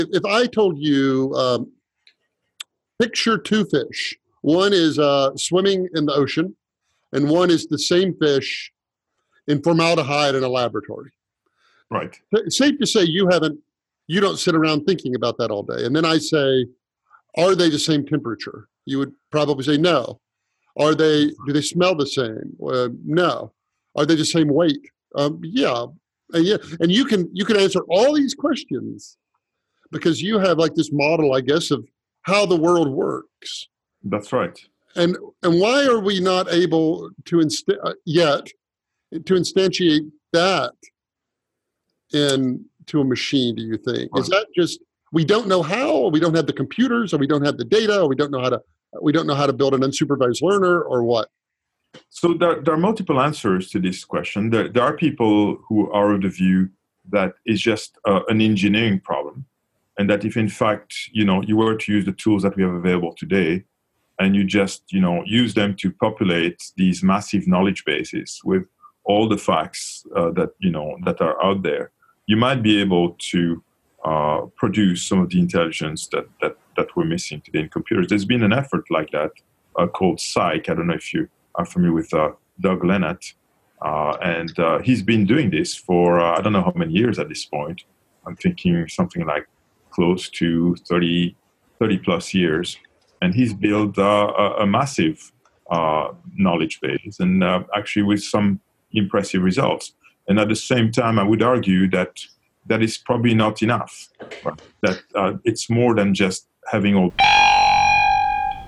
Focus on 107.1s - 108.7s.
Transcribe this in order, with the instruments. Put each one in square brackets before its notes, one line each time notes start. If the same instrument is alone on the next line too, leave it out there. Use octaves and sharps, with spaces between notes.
[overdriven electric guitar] G5 G#5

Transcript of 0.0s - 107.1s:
if, if I told you um, picture two fish. One is uh, swimming in the ocean, and one is the same fish in formaldehyde in a laboratory. Right. Safe to say you haven't, you don't sit around thinking about that all day. And then I say, are they the same temperature? You would probably say no. Are they? Do they smell the same? Uh, no. Are they the same weight? Um, yeah. And yeah, and you can you can answer all these questions because you have like this model, I guess, of how the world works. That's right. And and why are we not able to inst- uh, yet to instantiate that into a machine? Do you think is that just we don't know how, or we don't have the computers, or we don't have the data, or we don't know how to we don't know how to build an unsupervised learner, or what? So there, there are multiple answers to this question. There, there are people who are of the view that it's just uh, an engineering problem and that if in fact you know you were to use the tools that we have available today and you just you know use them to populate these massive knowledge bases with all the facts uh, that you know that are out there you might be able to uh, produce some of the intelligence that, that that we're missing today in computers. There's been an effort like that uh, called Cyc i don't know if you are familiar with uh, doug lenat uh, and uh, he's been doing this for i don't know how many years at this point. I'm thinking something like close to 30, 30 plus years. And he's built uh, a, a, massive uh, knowledge base and uh, actually with some impressive results. And at the same time, I would argue that that is probably not enough. Right? That uh, it's more than just having all